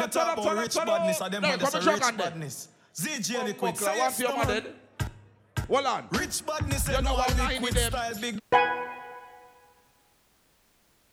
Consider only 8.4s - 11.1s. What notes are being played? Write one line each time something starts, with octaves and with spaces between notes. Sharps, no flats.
B4 F#5 G#5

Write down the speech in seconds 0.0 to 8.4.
up, turn up, turn up, turn badness, up. of them There, man that's a rich badness. Come, liquid, say yes, man. Hold on. Rich badness, You know a line liquid style, big